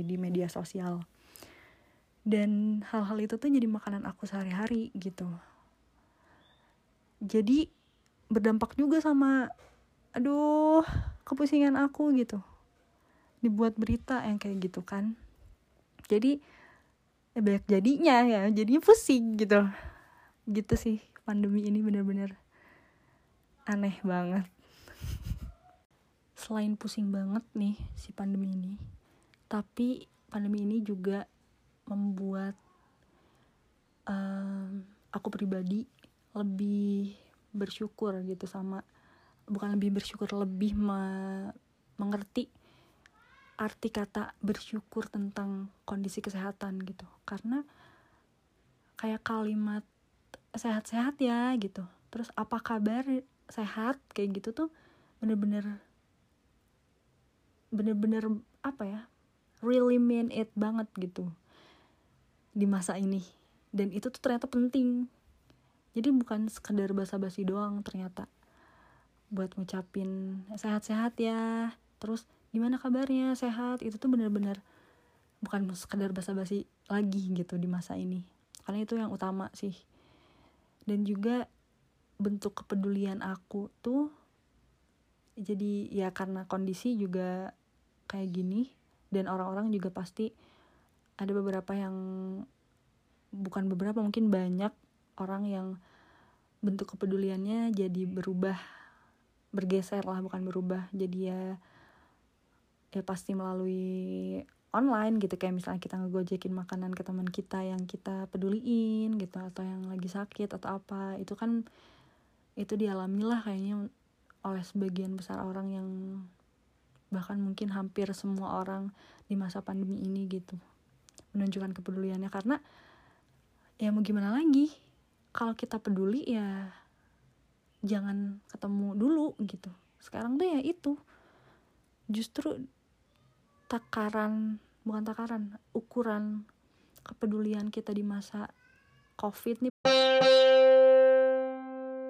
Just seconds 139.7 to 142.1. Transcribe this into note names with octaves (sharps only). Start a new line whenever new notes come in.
C4
C4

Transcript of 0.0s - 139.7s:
di media sosial. Dan hal-hal itu tuh jadi makanan aku sehari-hari gitu jadi berdampak juga sama aduh kepusingan aku gitu. Dibuat berita yang kayak gitu kan. Jadi ya banyak jadinya ya jadi pusing gitu. Gitu sih pandemi ini bener-bener aneh banget. Selain pusing banget nih si pandemi ini tapi pandemi ini juga membuat um, aku pribadi lebih bersyukur gitu sama bukan lebih bersyukur lebih me mengerti arti kata bersyukur tentang kondisi kesehatan gitu. Karena kayak kalimat sehat-sehat ya gitu. Terus apa kabar sehat kayak gitu tuh bener-bener bener-bener apa ya really mean it banget gitu di masa ini. Dan itu tuh ternyata penting jadi bukan sekedar basa-basi doang ternyata buat ngucapin sehat-sehat ya. Terus gimana kabarnya? Sehat? Itu tuh bener-bener bukan sekedar basa-basi lagi gitu di masa ini. Karena itu yang utama sih. Dan juga bentuk kepedulian aku tuh jadi ya karena kondisi juga kayak gini dan orang-orang juga pasti ada beberapa yang bukan beberapa mungkin banyak orang yang bentuk kepeduliannya jadi berubah bergeser lah bukan berubah. Jadi ya ya pasti melalui online gitu. Kayak misalnya kita ngegojekin makanan ke teman kita yang kita peduliin gitu atau yang lagi sakit atau apa. Itu kan itu dialami lah kayaknya oleh sebagian besar orang yang bahkan mungkin hampir semua orang di masa pandemi ini gitu menunjukkan kepeduliannya. Karena ya mau gimana lagi kalau kita peduli ya jangan ketemu dulu gitu. Sekarang tuh ya itu. Justru takaran bukan takaran ukuran kepedulian kita di masa covid nih